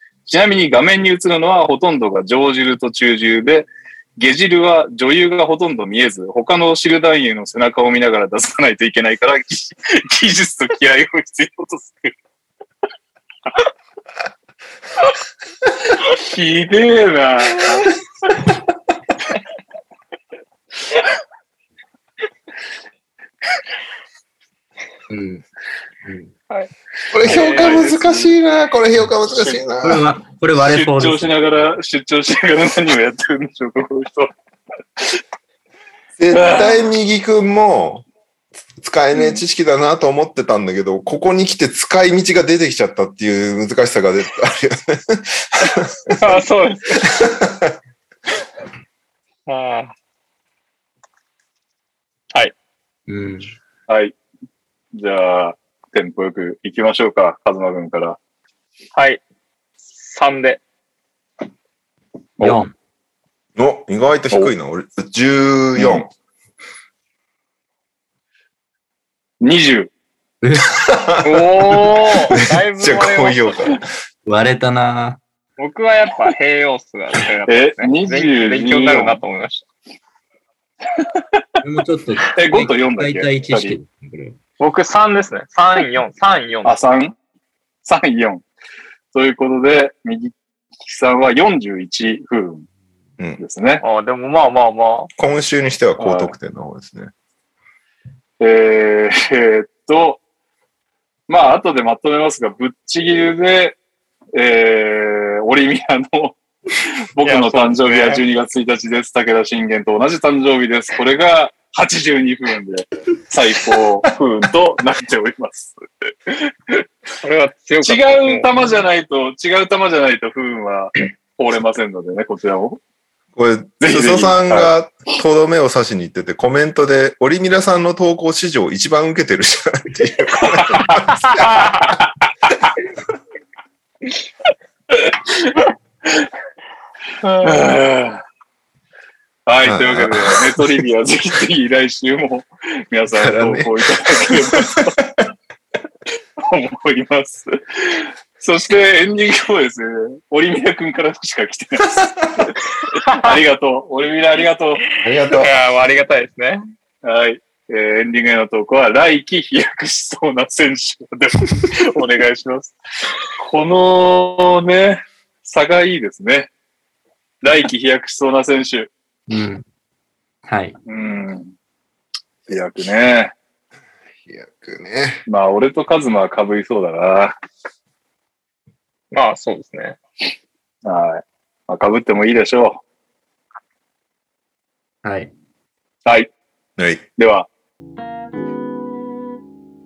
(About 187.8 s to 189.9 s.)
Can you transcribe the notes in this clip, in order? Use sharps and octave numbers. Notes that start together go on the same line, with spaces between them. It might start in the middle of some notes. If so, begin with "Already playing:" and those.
Already playing: E2 C#3
A#3
D#3 G#3 B3 C#4 F#4